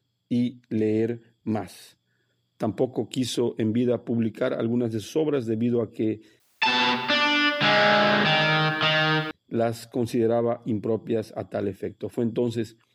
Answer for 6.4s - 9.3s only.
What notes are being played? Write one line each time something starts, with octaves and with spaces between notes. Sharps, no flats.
B2 A5
D4
D3 G#3
D#3
D#3